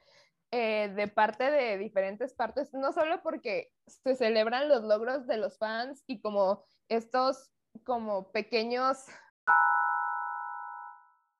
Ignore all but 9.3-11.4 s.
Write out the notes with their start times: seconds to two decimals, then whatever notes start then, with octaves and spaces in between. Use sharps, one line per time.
9.47 G#5 A#5 B5 E6 F#6